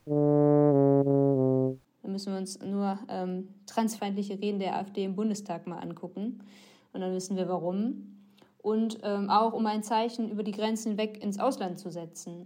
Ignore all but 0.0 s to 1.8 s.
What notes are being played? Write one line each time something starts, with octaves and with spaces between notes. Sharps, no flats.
D3
C#3
C#3
C3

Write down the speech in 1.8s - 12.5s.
da müssen wir uns nur ähm, transfeindliche Reden der AfD im Bundestag mal angucken und dann wissen wir warum. Und ähm, auch um ein Zeichen über die Grenzen hinweg ins Ausland zu setzen.